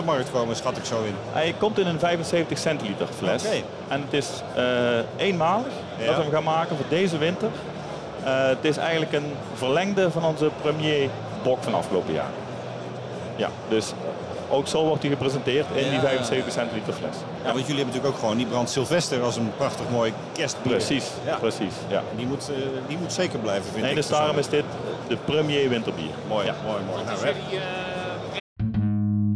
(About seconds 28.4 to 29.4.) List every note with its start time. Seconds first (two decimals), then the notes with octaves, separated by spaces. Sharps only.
28.59 A2
28.74 G#2